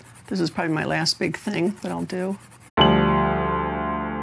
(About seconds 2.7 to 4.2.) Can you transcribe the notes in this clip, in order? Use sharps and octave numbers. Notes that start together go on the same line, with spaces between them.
D2 F3 G3 F#7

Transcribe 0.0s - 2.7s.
This is probably my last big thing that I'll do.